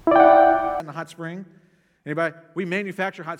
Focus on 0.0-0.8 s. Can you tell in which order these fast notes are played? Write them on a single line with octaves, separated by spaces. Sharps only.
E4 D5 G5 F#5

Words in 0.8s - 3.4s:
in a hot spring? Anybody? We manufacture hot